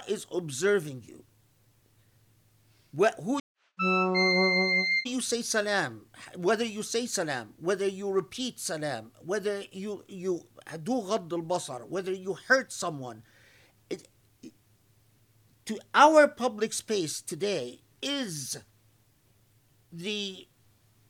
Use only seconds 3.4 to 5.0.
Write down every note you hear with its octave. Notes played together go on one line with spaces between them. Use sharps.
F#3 E6
C7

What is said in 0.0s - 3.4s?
is observing you who